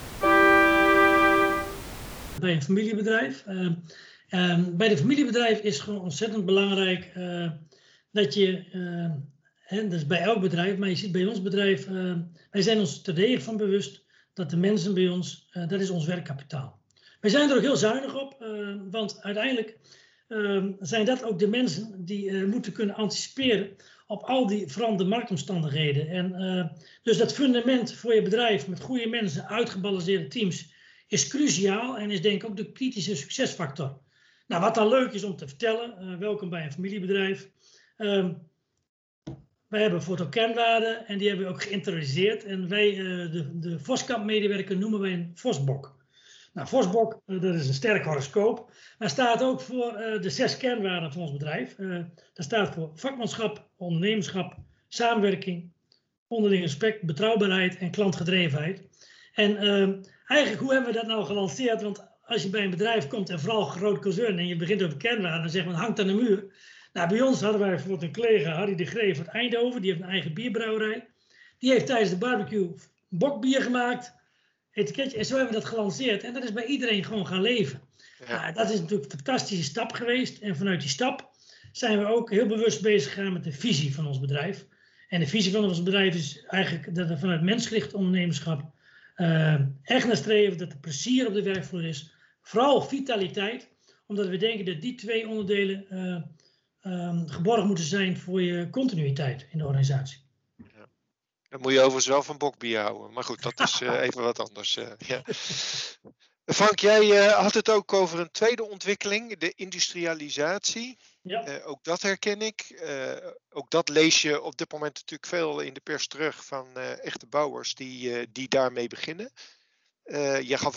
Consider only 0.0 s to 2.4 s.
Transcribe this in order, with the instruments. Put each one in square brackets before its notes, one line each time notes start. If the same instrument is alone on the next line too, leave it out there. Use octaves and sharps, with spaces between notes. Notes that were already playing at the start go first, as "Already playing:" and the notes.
[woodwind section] G3 E4 G4